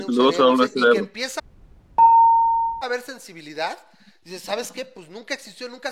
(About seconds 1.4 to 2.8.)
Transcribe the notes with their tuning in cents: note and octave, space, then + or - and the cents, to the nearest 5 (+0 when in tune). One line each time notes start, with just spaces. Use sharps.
A#5 -30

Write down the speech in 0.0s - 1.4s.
un a y que empieza